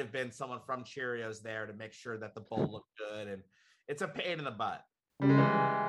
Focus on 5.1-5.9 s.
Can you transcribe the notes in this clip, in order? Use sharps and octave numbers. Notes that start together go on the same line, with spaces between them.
C#3 G3
G#3
E3 G3